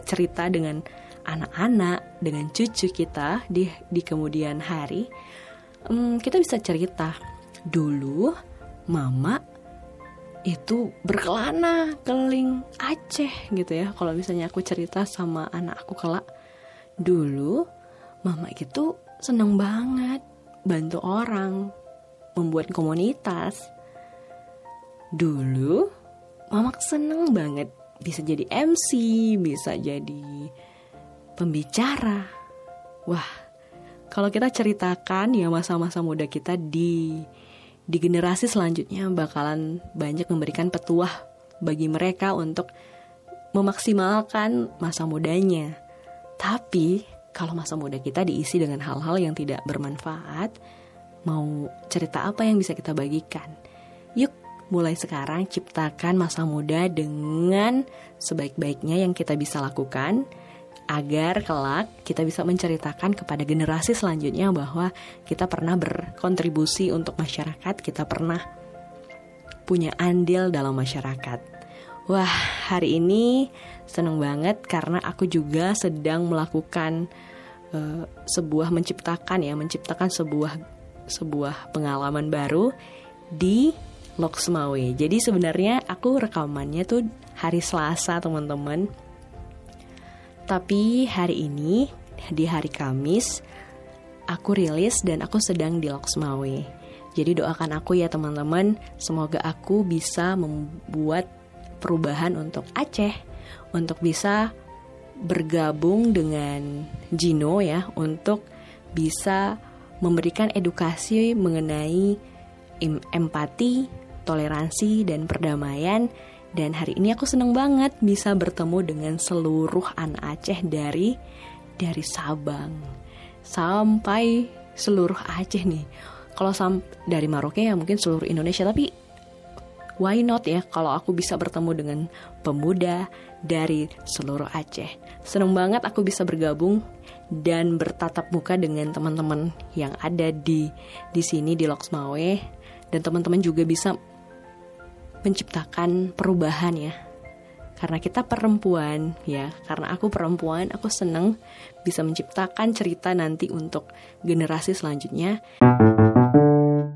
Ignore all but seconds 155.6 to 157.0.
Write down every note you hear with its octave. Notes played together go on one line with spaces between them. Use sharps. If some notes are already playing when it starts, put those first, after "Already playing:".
B2
A2
A2
B2
D3